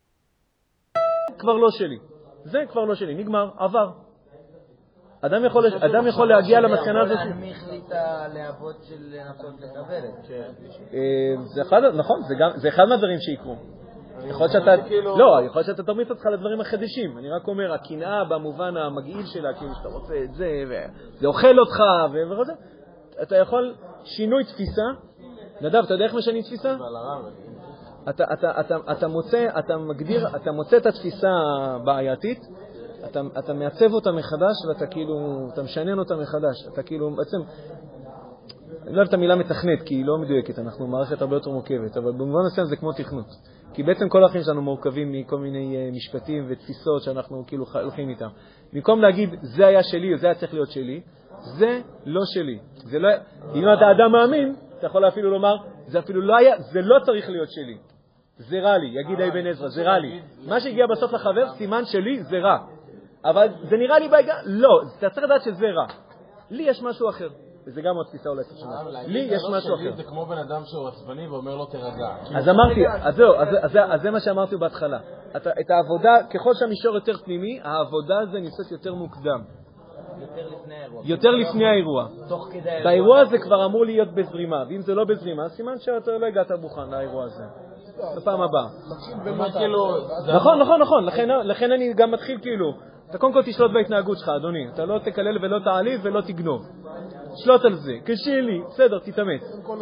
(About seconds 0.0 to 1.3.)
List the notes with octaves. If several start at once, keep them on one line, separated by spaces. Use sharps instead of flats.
E5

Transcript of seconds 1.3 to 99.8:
כבר לא שלי. זה כבר לא שלי, נגמר, עבר. אדם יכול, אדם יכול להגיע למסקנה הזאת. להנמיך לי את הלהבות של לנסות זה. אה, נכון, זה, אחד מהדברים שיקרו. יכול שאתה, לא, יכול שאתה תרמיץ אותך לדברים החדשים. אני רק אומר, הקנאה במובן המגעיל שלה, כאילו שאתה רוצה את זה, וזה אוכל אותך, ו- וכל זה, אתה יכול שינוי תפיסה. נדב, אתה יודע איך משנים תפיסה? אתה, אתה, אתה, אתה, מוצא, אתה מגדיר, אתה מוצא את התפיסה הבעייתית, אתה, אתה מעצב אותה מחדש ואתה כאילו, אתה משנן אותה מחדש. אתה כאילו, בעצם, אני לא אוהב את המילה מתכנת, כי היא לא מדויקת, אנחנו מערכת הרבה יותר מורכבת, אבל במובן מסוים זה כמו תכנות. כי בעצם כל החיים שלנו מורכבים מכל מיני אה, משפטים ותפיסות שאנחנו כאילו הולכים איתם. במקום להגיד, זה היה שלי או זה היה צריך להיות שלי, זה לא שלי. זה לא, אם אתה אדם מאמין, אתה יכול אפילו לומר, זה אפילו לא היה, זה לא צריך להיות שלי. זה רע לי, יגיד אבן עזרא, זה רע לי. מה שהגיע בסוף לחבר, סימן שלי, זה רע. אבל זה נראה לי בהיגיון, לא, אתה צריך לדעת שזה רע. לי יש משהו אחר. וזה גם עוד תפיסה אולי להגיד לי יש לא משהו אחר. זה כמו בן אדם שהוא עצבני ואומר לו תירגע. אז אמרתי, אז זהו, אז, אז, אז זה מה שאמרתי בהתחלה. את העבודה, ככל שהמישור יותר פנימי, העבודה הזו נמצאת יותר מוקדם, יותר לפני האירוע. יותר לפני האירוע. תוך כדי האירוע. באירוע הזה כבר אמור להיות בזרימה, ואם זה לא בזרימה, סימן שאתה לא הגעת מוכן לאירוע הזה. בפעם הבאה. זה- נכון, נכון, נכון, לכן, אני גם מתחיל כאילו, אתה קודם כל תשלוט בהתנהגות שלך, אדוני. אתה לא תקלל ולא תעליב ולא תגנוב. תשלוט על זה. קשה לי, בסדר, תתאמץ.